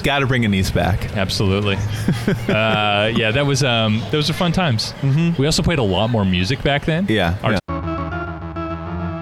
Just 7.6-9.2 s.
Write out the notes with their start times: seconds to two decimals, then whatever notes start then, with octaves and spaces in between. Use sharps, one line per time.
7.68 E2 C#4
7.83 E2 E4
7.98 E2 C#4
8.12 E2 F4
8.27 E2
8.42 E2
8.56 E2 E4
8.70 E2
8.86 F2
9.00 E3